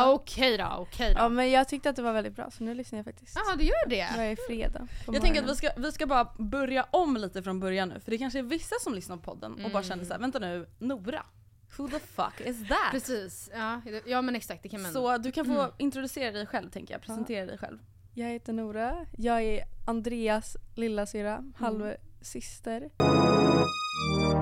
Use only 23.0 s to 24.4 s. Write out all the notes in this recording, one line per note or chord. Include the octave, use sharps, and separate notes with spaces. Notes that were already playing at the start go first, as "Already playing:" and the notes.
Already playing: F2 C#3 E3 G#3 B3 D#6
D#2 D#3 G3 D6